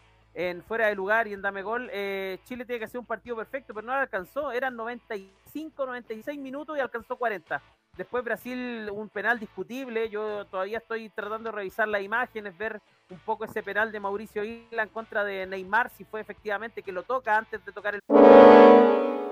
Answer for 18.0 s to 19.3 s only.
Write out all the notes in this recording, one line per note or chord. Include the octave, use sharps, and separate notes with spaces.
A3 B3 C#4 D4 G#4 A#4